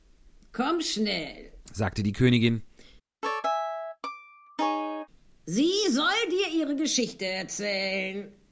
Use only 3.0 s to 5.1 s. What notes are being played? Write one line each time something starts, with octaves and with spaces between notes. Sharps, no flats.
A4 C#5 D5
E5 G#5
D6
D#4 G#4 C#5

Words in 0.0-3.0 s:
Komm schnell, sagte die Königin.